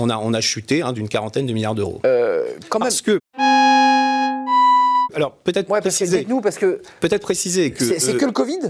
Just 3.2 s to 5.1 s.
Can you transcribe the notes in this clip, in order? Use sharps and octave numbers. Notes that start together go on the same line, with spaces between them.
C4 G#5
B5